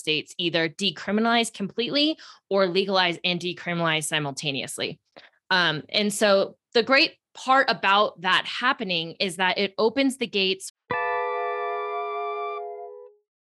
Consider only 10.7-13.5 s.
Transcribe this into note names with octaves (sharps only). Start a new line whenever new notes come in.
G#4 B4 F5 A5 D6